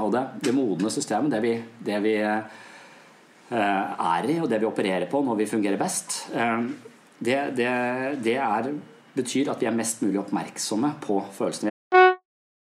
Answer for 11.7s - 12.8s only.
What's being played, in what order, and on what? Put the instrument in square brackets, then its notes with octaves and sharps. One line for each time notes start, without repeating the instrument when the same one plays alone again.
[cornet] F#4